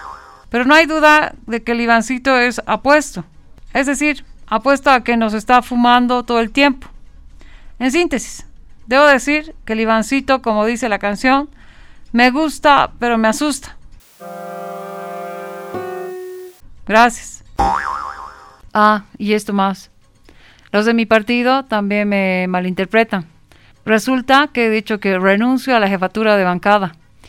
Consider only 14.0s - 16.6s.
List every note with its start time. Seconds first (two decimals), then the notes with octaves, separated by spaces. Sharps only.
14.21 F3 G3
15.74 F#4